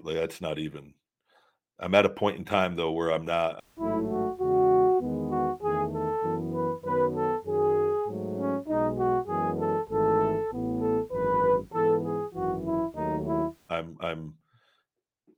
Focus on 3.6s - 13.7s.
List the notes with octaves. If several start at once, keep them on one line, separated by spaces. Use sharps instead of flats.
A1 G#2 F#3 A3 E4
F#4
E2 C#3 G#3 F#4
E2 D#3 G#3 B3
F#4
E2 D#3 A3 G#4
A4
F#2 E3 B3
B4
F#2 D#3 F#3 B3 B4
A4
F#2 D#3 F#3 G#4
G#2 F#3 A3
C#4
B1 B2 G#3 D#4
F#4
F#2 E3 G#3 B3 G#4
A4
G#1 G#2 E3 A3 A4
A1 A2 E3 B3
A4
G#1 F#2 E3 B4
G#2 E3 B3 A4
G#4
G#1 F#2 E3 F#4
E4
D#2 D#3 F#3 A3 D#4
E4